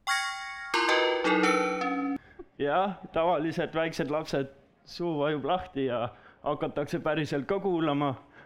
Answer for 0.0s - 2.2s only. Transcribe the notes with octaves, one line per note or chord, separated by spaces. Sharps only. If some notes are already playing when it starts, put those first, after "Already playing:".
G5 C#6 F6 G#6 A#6 C#7
E4 F4 A#4 A#5 C6 D6
F4 F#4 A#4 B4 D#5 G5
F#3 D#4 E4 A4 A#4
D4 B4 E6 C#7
C#4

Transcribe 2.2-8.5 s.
jah, tavaliselt väiksed lapsed, suu vajub lahti ja hakatakse päriselt ka kuulama.